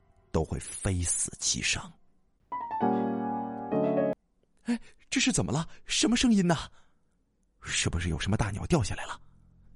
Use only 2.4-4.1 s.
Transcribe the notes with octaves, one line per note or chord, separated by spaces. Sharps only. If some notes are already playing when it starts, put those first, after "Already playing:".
B5
A#5
A5
A#2 G3 A#3 C#4 F#5 G#5
D3 F#3 A3 C#4 D#5
E5
C#5 D#5